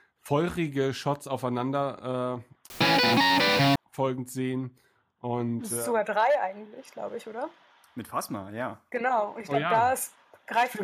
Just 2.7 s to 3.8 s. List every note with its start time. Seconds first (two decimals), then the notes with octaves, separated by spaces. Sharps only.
2.81 E3 C#4
2.99 A#2 B4
3.17 C#4 A#5
3.41 B4 D5
3.59 C#3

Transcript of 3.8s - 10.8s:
folgend sehen. Und Das ist äh, sogar drei eigentlich, glaube ich, oder? Mit Phasma, ja. Genau. Und ich glaube, Oh ja. da ist, greift Stimmt.